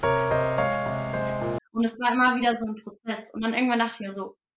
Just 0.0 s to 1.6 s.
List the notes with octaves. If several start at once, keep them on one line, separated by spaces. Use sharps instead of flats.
C3 A#4 C#5
C3 C5 D#5
G#3 C#5 F5
C3
G#3 C5
A#2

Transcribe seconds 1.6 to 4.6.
Und es war immer wieder so ein Prozess. Und dann irgendwann dachte ich mir so,